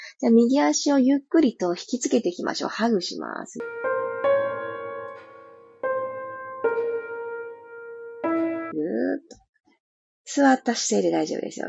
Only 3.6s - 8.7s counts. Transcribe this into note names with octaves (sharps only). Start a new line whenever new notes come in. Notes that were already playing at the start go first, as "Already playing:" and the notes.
Already playing: A#4
C5
C#5
C5
A#4
E4